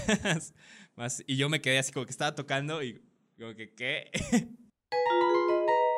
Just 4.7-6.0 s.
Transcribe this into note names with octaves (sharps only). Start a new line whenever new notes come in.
B4 G#5
F4 A#5
B5
G#4 C6
D#5 B5
B4 A#5